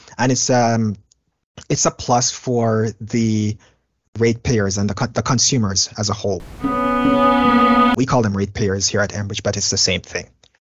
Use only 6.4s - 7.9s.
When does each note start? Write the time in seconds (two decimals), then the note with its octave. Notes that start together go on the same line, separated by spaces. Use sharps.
6.64 B3 C#4
7.05 C#4
7.45 A#3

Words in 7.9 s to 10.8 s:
We call them ratepayers here at Enbridge, but it's the same thing.